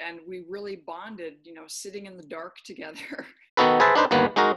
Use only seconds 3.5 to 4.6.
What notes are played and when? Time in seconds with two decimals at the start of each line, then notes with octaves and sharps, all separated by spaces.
3.57 D#3 B3 D#4 F#4 A4 B4
3.80 G#4 B4 C5 E5 A5
3.95 D4 D#4 B4 C5
4.11 G1 D#2 A#3 B3 B4
4.36 G#3 D#4 F#4 A#4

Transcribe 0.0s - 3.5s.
And we really bonded you know sitting in the dark together